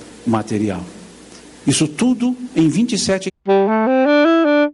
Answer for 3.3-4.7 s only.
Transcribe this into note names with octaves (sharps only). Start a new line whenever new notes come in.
G3
A3
C4
D4
E4
D4